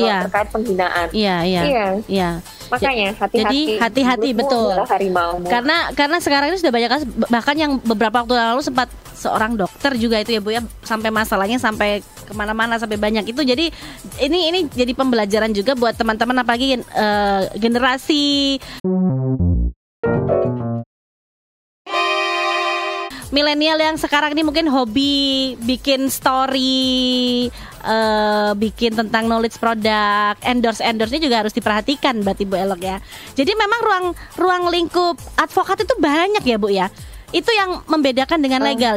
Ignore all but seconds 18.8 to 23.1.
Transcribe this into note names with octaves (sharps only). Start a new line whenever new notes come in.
F#3
C3
F2
A#1
A#1 A#2 A#4
F#1 G4
F#4 G#4 B4 C#5 D5 E5
B2
A#2
F4 G4 D#5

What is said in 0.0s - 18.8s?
yeah. terkait penghinaan. Iya, iya. Iya. Makanya hati-hati. Jadi hati-hati betul. Karena karena sekarang ini sudah banyak kasus bahkan yang beberapa waktu lalu sempat seorang dokter juga itu ya Bu ya sampai masalahnya sampai ke mana-mana sampai banyak itu jadi ini ini jadi pembelajaran juga buat teman-teman apalagi uh, generasi